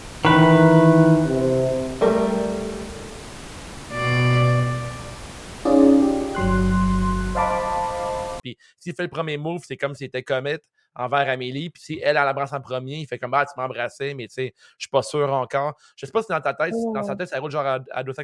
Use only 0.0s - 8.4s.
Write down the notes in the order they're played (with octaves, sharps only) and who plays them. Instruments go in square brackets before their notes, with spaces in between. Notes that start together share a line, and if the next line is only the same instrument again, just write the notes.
[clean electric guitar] D#3 B4 [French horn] E3
[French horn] C3
[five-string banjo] G3 A3 A#4
[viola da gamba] B2 D5
[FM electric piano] C#4 D#4 F4 G#4 D5 D#5
G4
G1 F#3 C6 F#6
C5 D#5 F5 A5 B5 D6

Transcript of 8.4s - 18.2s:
Puis s'il fait le premier move, c'est comme s'il était commit envers Amélie. Puis si elle, elle l'embrasse en premier, il fait comme Ah, tu m'as embrassé, mais tu sais, je suis pas sûr encore. Je sais pas si dans ta tête, dans sa tête, ça roule genre à, 200